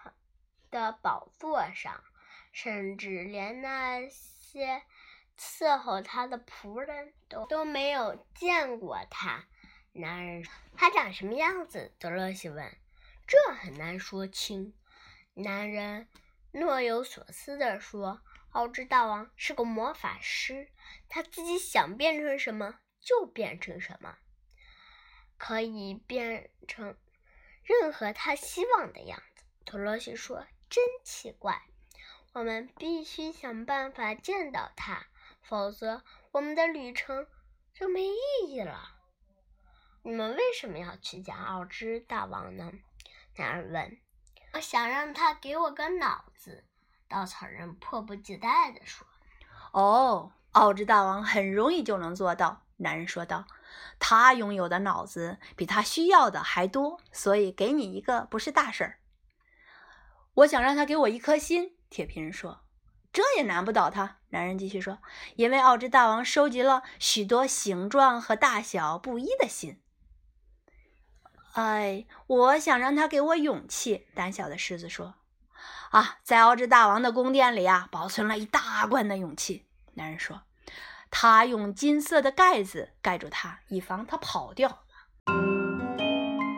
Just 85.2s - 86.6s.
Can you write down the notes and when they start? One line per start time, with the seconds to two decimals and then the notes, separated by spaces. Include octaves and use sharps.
85.27 F2 G3 A#5 C6 F6 E7
85.79 B3
85.98 A3 C#4 D#5 D#7 G7
86.39 C6 C7